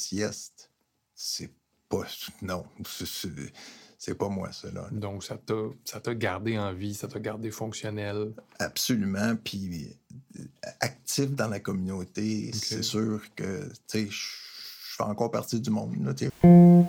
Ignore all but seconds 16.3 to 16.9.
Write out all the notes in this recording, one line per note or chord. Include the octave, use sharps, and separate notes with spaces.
F3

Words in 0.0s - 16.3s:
sieste. C'est pas. Non, c'est- pas moi, ça, là. Donc, ça t'a ça t'a gardé en vie, ça t'a gardé fonctionnel. Absolument. Puis euh, actif dans la communauté, c'est sûr que, tu sais, je fais encore partie du monde, là, je